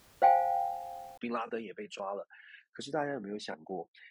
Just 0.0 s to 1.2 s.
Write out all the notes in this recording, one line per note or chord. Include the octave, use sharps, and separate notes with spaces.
C5 F5 G5 G#5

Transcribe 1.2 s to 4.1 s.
宾拉登也被抓了，可是大家有没有想过，